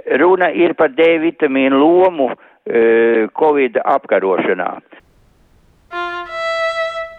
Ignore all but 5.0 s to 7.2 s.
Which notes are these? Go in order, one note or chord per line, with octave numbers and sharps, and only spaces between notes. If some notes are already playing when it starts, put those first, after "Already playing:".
F4
E5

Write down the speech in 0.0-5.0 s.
runa ir par D vitamīnu lomu e, Covid apkarošanā.